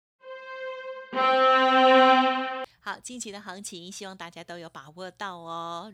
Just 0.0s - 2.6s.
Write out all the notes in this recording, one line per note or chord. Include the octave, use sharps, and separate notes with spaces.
C5
C4